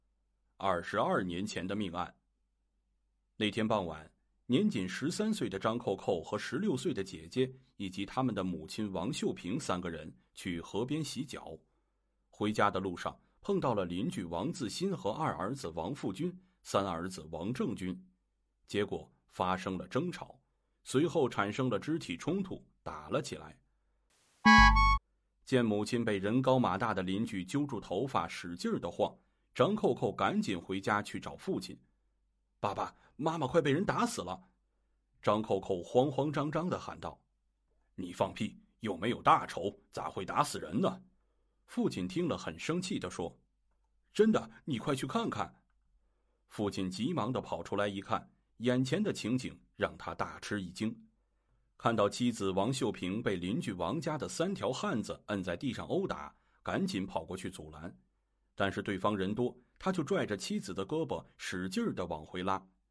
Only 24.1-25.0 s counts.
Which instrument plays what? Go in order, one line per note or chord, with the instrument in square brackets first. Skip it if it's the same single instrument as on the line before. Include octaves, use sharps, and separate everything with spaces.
[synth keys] A3 [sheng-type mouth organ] G#5 B5 C#6
[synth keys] G1 A5
[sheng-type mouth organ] C#6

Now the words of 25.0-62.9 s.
见母亲被人高马大的邻居揪住头发，使劲的晃，张扣扣赶紧回家去找父亲。爸爸妈妈快被人打死了！张扣扣慌慌张张的喊道：“你放屁！又没有大仇，咋会打死人呢？”父亲听了很生气的说：“真的，你快去看看。”父亲急忙的跑出来一看，眼前的情景让他大吃一惊。看到妻子王秀萍被邻居王家的三条汉子摁在地上殴打，赶紧跑过去阻拦，但是对方人多，他就拽着妻子的胳膊使劲的往回拉，